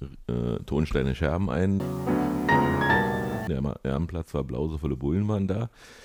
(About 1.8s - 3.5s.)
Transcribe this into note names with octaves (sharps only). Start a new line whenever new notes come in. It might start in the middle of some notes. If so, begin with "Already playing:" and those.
Already playing: E2 C#3 F#3
D2 D3 F#3 B3
F1 E2 C#3 F3 G#3 A#5 A#6
G#6
B1 B2 G3 A#3 A5 A6
A2